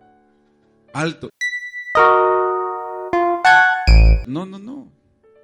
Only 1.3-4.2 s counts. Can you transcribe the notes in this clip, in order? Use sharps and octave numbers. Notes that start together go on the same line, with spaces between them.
B6
F#4 A#4 D#5
F4
F#5 A5 C#6 F#6 G#6
A1 D7 D#7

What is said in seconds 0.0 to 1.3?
alto.